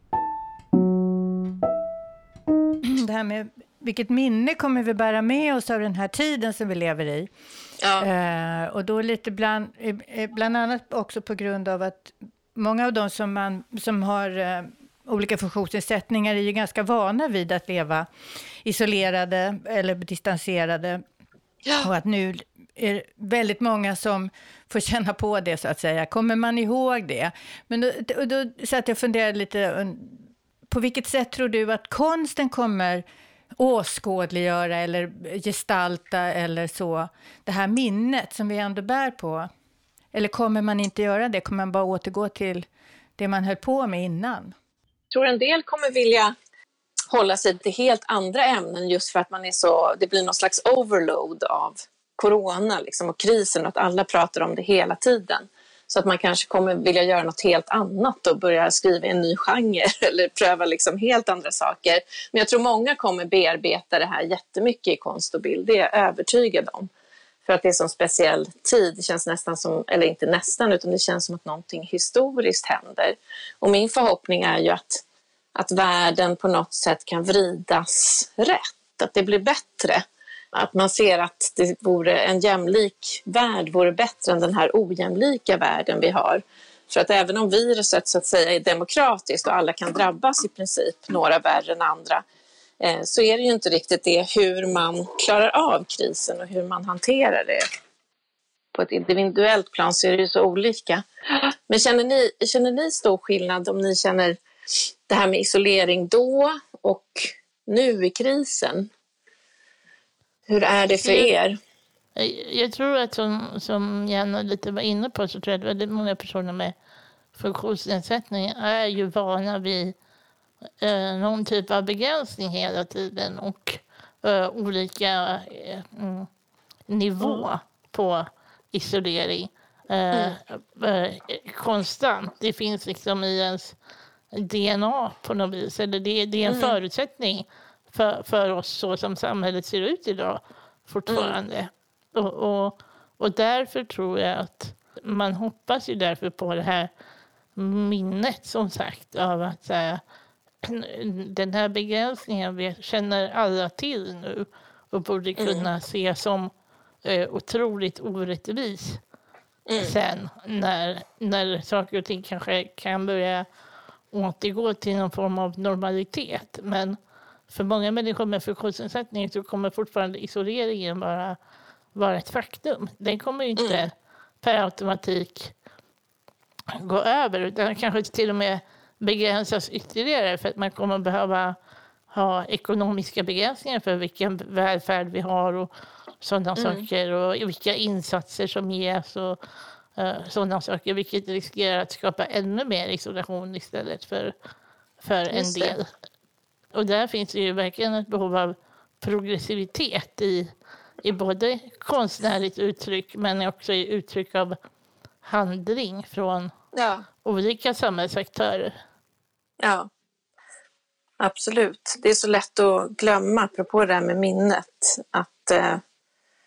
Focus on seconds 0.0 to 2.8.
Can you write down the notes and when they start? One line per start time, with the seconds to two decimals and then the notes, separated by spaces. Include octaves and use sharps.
0.13 A5
0.73 F#3
1.63 E5
2.47 D#4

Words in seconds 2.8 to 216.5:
det här med vilket minne kommer vi bära med oss av den här tiden som vi lever i. Ja. Eh, och då lite bland, eh, eh, bland annat också på grund av att många av de som, man, som har eh, olika funktionsnedsättningar är ju ganska vana vid att leva isolerade eller distanserade. Ja. Och att nu är det väldigt många som får känna på det, så att säga. Kommer man ihåg det? Men då, då, då satt jag och funderade lite, på vilket sätt tror du att konsten kommer åskådliggöra eller gestalta eller så, det här minnet som vi ändå bär på? Eller kommer man inte göra det? Kommer man bara återgå till det man höll på med innan? Jag tror en del kommer vilja hålla sig till helt andra ämnen just för att man är så, det blir någon slags overload av corona liksom, och krisen och att alla pratar om det hela tiden. Så att man kanske kommer vilja göra något helt annat och börja skriva en ny genre eller pröva liksom helt andra saker. Men jag tror många kommer bearbeta det här jättemycket i konst och bild, det är jag övertygad om. För att det är en sån speciell tid, det känns nästan som, eller inte nästan, utan det känns som att någonting historiskt händer. Och min förhoppning är ju att, att världen på något sätt kan vridas rätt, att det blir bättre att man ser att det vore en jämlik värld vore bättre än den här ojämlika världen vi har. För att även om viruset så att säga är demokratiskt och alla kan drabbas i princip, några värre än andra, så är det ju inte riktigt det hur man klarar av krisen och hur man hanterar det. På ett individuellt plan så är det ju så olika. Men känner ni, känner ni stor skillnad om ni känner det här med isolering då och nu i krisen? Hur är det för er? Jag tror att som, som Janna lite var inne på så tror jag att väldigt många personer med funktionsnedsättning är ju vana vid eh, någon typ av begränsning hela tiden och eh, olika eh, mm, nivå mm. på isolering. Eh, mm. konstant. Det finns liksom i ens DNA på något vis. Eller det, det är en mm. förutsättning för, för oss så som samhället ser ut idag fortfarande. Mm. Och, och, och därför tror jag att man hoppas ju därför på det här minnet som sagt av att så här, den här begränsningen vi känner alla till nu och borde mm. kunna mm. se som eh, otroligt orättvis mm. sen när, när saker och ting kanske kan börja återgå till någon form av normalitet. Men för många människor med funktionsnedsättning så kommer fortfarande isoleringen vara, vara ett faktum. Den kommer ju inte mm. per automatik gå över, utan kanske till och med begränsas ytterligare för att man kommer behöva ha ekonomiska begränsningar för vilken välfärd vi har och sådana mm. saker och vilka insatser som ges och uh, sådana saker, vilket riskerar att skapa ännu mer isolation istället för, för en del. Och där finns det ju verkligen ett behov av progressivitet i, i både konstnärligt uttryck men också i uttryck av handling från ja. olika samhällsaktörer. Ja, absolut. Det är så lätt att glömma, apropå det här med minnet, att, eh,